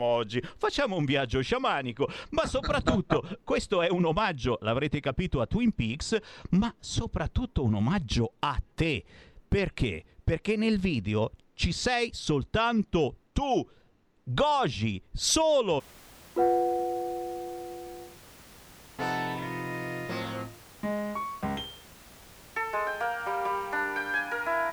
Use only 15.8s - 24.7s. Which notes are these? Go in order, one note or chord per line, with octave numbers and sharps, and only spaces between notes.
F4 B4 F#5
C3 F3 A3 B3 D#4 A4 F#5
F4 D#5
A2 F3 F#3 A#3 C4
G#3
C#6
C#2
G7
A4
G#3
G5
A#3
G3
G3
D4
G5
G#5
A#4
E4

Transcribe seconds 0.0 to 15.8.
oggi? Facciamo un viaggio sciamanico, ma soprattutto questo è un omaggio, l'avrete capito, a Twin Peaks, ma soprattutto un omaggio a te. Perché? Perché nel video ci sei soltanto tu. Goji, solo